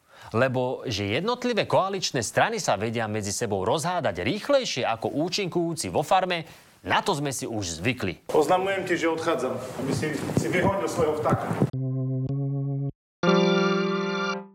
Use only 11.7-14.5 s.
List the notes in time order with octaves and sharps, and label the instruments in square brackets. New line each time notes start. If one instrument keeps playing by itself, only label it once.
[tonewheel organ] C3
C#3
[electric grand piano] F3 G3 [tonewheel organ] D6 F6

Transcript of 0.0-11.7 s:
lebo že jednotlivé koaličné strany sa vedia medzi sebou rozhádať rýchlejšie ako účinkujúci vo farme, na to sme si už zvykli. Oznamujem ti, že odchádzam, aby si, si vyhodil svojho vtáka.